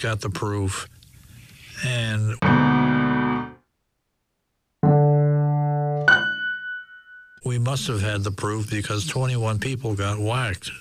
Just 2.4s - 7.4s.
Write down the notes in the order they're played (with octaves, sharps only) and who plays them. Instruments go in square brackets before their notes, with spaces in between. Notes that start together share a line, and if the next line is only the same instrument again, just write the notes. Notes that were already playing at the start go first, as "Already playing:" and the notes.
[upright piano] D2 G#2 B2 A#3 B3 G6
D3
F#6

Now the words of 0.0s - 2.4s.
got the proof. And